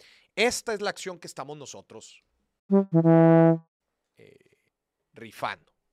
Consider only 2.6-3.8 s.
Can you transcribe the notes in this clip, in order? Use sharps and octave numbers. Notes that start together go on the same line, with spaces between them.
G3
E3
E3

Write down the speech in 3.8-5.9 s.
eh, rifando.